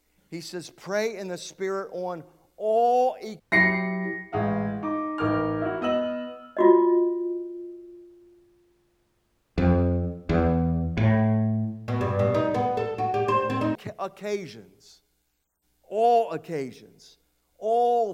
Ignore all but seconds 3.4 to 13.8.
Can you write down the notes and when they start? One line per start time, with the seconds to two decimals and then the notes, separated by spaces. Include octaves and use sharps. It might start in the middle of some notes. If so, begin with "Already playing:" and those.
3.52 F#3 E4 G4 A#6 C7 C#7
4.32 A1 G#3 F5 F#5
4.83 D#4 D6
5.18 A1 D#4 A#4 D6 F6
5.61 E4 F#4
5.81 B3 D#5 E6 F#7
6.57 F4 F#4 D#5
9.58 F2
10.29 E2
10.97 A2
11.88 B2
12.01 G2
12.19 B2
12.35 D#4
12.54 B3
12.77 A4
12.98 F#4
13.14 G4
13.28 C5
13.50 C4
13.61 D#4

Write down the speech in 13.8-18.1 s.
occasions, all occasions, all